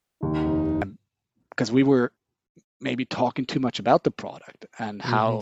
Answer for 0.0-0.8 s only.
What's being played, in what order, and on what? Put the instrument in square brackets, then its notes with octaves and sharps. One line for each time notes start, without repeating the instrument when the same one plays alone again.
[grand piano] D#2 [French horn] D#4
[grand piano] F1